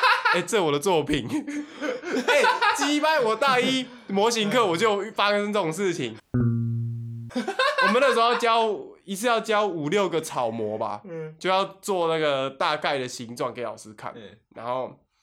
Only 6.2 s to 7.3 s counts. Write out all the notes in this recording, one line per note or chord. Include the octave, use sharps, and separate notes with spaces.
B2
A#2